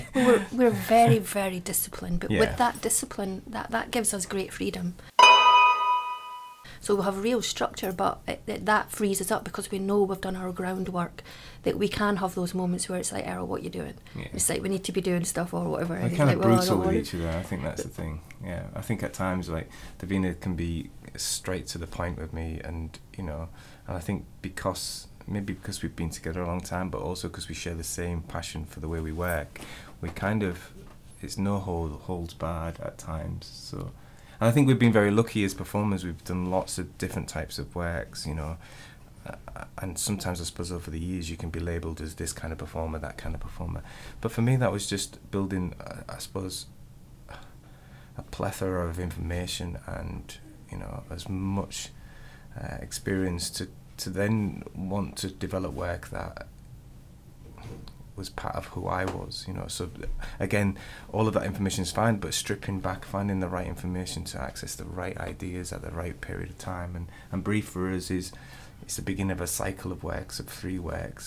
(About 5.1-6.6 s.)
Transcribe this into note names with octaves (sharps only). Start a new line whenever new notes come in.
B5 D#6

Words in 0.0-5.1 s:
we're, we're very very disciplined but Yeah. with that discipline that that gives us great freedom